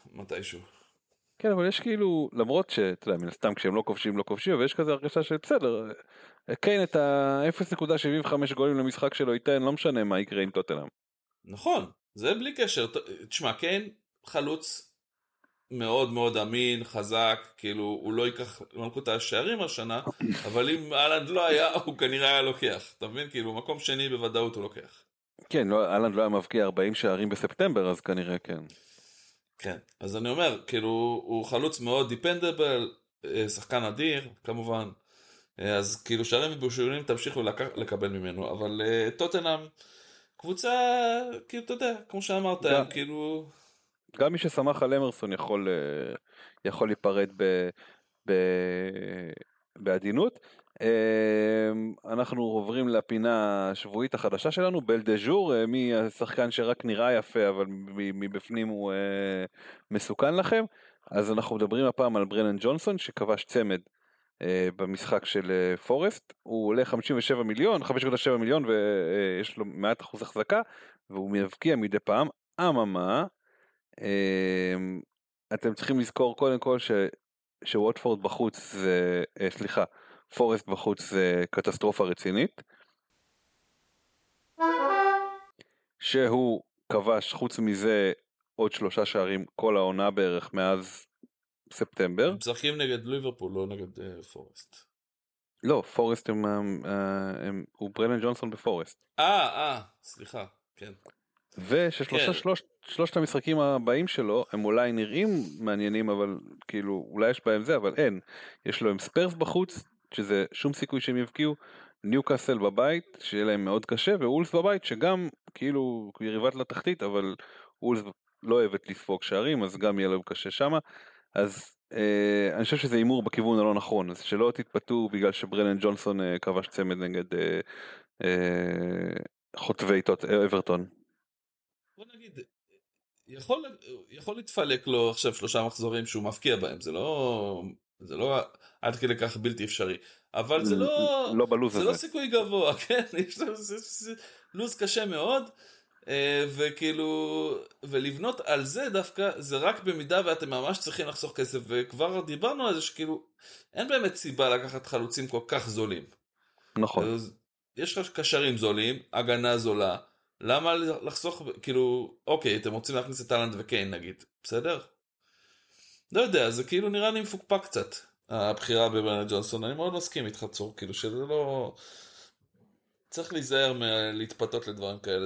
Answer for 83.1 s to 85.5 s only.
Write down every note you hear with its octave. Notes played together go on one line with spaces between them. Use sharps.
E4
B4
C#4
G4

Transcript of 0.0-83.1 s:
מתישהו. כן, אבל יש כאילו, למרות שאתה יודע, מן הסתם כשהם לא כובשים לא כובשים, אבל יש כזה הרגשה של בסדר, קיין את ה-0.75 גולים למשחק שלו ייתן, לא משנה מה יקרה עם טוטנאם. נכון, זה בלי קשר, תשמע, קיין חלוץ מאוד מאוד אמין, חזק, כאילו הוא לא ייקח מלכות השערים השנה, אבל אם אהלנד לא היה, הוא כנראה היה לוקח, אתה מבין? כאילו מקום שני בוודאות הוא לוקח. כן, לא, אהלנד לא היה מבקיע 40 שערים בספטמבר, אז כנראה כן. כן, אז אני אומר, כאילו הוא חלוץ מאוד דיפנדבל, אה, שחקן אדיר, כמובן, אה, אז כאילו שערים ובושולים תמשיכו לק... לקבל ממנו, אבל uh, טוטנאם, קבוצה, כאילו אתה יודע, כמו שאמרת, כאילו... גם מי שסמך על אמרסון יכול, אה, יכול להיפרד ב, ב, בעדינות. אה, אנחנו עוברים לפינה השבועית החדשה שלנו, בל דה ז'ור, אה, מי השחקן שרק נראה יפה אבל מבפנים הוא מסוכן לכם. אז אנחנו מדברים הפעם על ברנן ג'ונסון שכבש צמד במשחק של פורסט, הוא עולה 57 מיליון, 5.7 מיליון ויש לו מעט אחוז החזקה והוא מבקיע מדי פעם, אממה אמ, אתם צריכים לזכור קודם כל ש, שווטפורד בחוץ זה, אה, סליחה, פורסט בחוץ זה קטסטרופה רצינית,